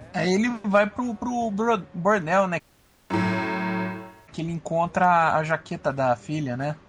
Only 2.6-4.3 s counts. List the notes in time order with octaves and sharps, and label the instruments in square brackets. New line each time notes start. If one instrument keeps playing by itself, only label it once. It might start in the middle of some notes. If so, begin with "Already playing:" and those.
[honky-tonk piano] F#2 A2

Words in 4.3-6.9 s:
Que ele encontra a jaqueta da filha, né?